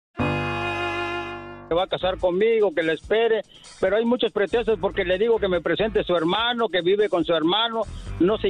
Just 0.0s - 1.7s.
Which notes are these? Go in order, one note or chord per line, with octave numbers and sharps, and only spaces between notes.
G1 F4 G#4 B4 D#6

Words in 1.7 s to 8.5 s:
va a casar conmigo, que la espere, pero hay muchos pretextos porque le digo que me presente su hermano, que vive con su hermano, no se